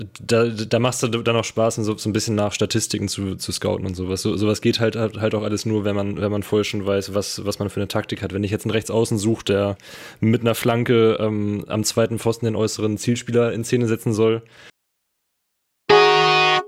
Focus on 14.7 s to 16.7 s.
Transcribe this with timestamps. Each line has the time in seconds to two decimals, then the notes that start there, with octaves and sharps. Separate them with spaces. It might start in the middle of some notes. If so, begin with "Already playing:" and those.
15.90 F#4 G#4 A#4 D#5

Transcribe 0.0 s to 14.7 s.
da, da machst du dann auch Spaß, so, so ein bisschen nach Statistiken zu, zu scouten und sowas. So, sowas geht halt, halt auch alles nur, wenn man, wenn man vorher schon weiß, was, was man für eine Taktik hat. Wenn ich jetzt einen Rechtsaußen suche, der mit einer Flanke ähm, am zweiten Pfosten den äußeren Zielspieler in Szene setzen soll,